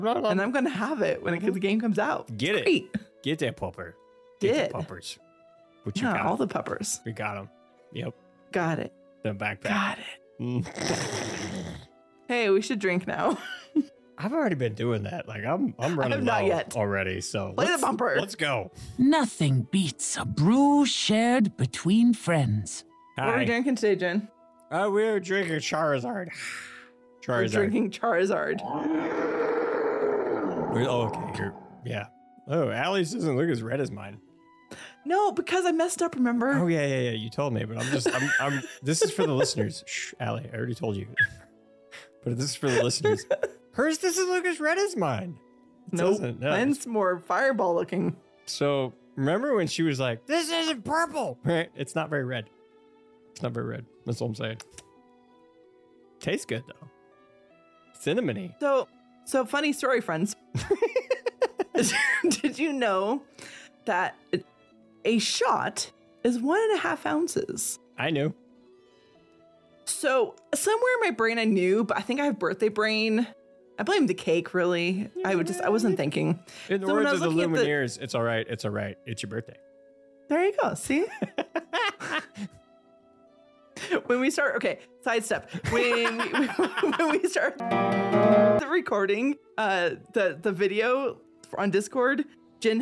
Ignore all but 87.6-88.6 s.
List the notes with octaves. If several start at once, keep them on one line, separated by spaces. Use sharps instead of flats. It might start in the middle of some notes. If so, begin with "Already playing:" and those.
Already playing: F#3 A#3
A#2 G3
G3
A#2 G#3
A3
G#3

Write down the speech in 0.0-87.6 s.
not. and I'm gonna have it when it, the game comes out. Get it. Great. Get that pupper. Get Did. the puppers. What you Yeah, got? all the puppers. we got them. Yep. Got it. The backpack. Got it. Mm. Hey, we should drink now. I've already been doing that. Like I'm, I'm running not low yet. already. So Play the let's- bumper. Let's go. Nothing beats a brew shared between friends. What are we Hi. drinking today, Gin? Uh, we're drinking Charizard. Charizard. We're Charizard. drinking Charizard. We're- oh, okay. You're, yeah. Oh, Allie's doesn't look as red as mine. No, because I messed up, remember? Oh yeah, yeah, yeah. You told me, but I'm just, I'm, I'm. This is for the listeners. Shh, Allie, I already told you. but this is for the listeners. Hers doesn't look as red as mine. It Nope. no. Mine's more fireball looking. So remember when she was like, "This isn't purple." Right? It's not very red. It's not very red. That's all I'm saying. Tastes good though. Cinnamony. So, so funny story, friends. Did you know that a shot is one and a half ounces? I knew. So somewhere in my brain, I knew, but I think I have birthday brain. I blame the cake, really. I would just, I wasn't thinking. In the So words of the looking at the- Lumineers, it's all right. It's all right. It's your birthday. There you go. See? when we start, okay, sidestep. When we, when we started